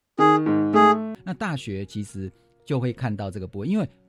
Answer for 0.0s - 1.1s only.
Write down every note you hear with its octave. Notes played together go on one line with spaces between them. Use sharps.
D#3 G#4
G#2
A3 G#4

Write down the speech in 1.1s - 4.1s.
那大学其实就会看到这个部分，因为